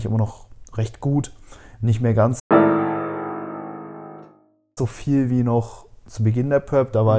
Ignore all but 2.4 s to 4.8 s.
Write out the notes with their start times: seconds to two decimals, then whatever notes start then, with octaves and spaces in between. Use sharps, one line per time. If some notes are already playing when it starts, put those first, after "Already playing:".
2.51 G#1 A2 A3 E4 A#4 D5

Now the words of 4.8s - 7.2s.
so viel wie noch zu Beginn der Prep. Da war